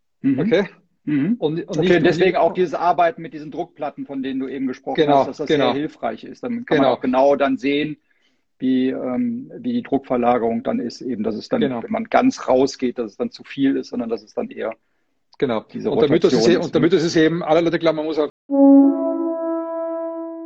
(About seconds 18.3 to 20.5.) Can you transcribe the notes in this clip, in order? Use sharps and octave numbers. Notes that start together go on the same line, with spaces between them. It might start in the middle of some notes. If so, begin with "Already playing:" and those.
C#4
E4
E4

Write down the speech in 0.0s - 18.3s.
Mhm. Okay? Mhm. Und, und okay, deswegen auch dieses Arbeiten mit diesen Druckplatten, von denen du eben gesprochen genau, hast, dass das genau. sehr hilfreich ist. Dann kann genau. man auch genau dann sehen, wie, ähm, wie die Druckverlagerung dann ist, eben, dass es dann, genau. wenn man ganz rausgeht, dass es dann zu viel ist, sondern dass es dann eher Genau. Diese und damit, ist, und damit ist es eben, alle Leute glauben, man muss auf